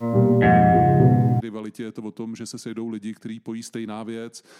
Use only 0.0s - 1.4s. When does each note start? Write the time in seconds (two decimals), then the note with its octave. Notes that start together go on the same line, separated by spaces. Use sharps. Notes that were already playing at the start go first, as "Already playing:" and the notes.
Already playing: A#2
0.13 B2 G3 A#3
0.42 F2 G#2
0.72 C#3 F3 G#3
1.00 B2